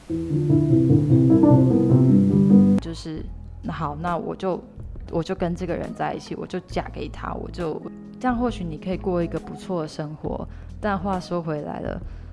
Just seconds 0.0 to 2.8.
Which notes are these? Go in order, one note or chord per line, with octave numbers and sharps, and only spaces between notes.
E2
D3 F3
D2 E4
C3 E3
D2
C3 E3
C2 E4
D4
C3 F3
C4
C2 B3
C3 F3
G2
D3 G3
G2 B3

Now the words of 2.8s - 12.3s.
就是那好，那我就我就跟这个人在一起，我就嫁给他，我就。这样或许你可以过一个不错的生活，但话说回来了，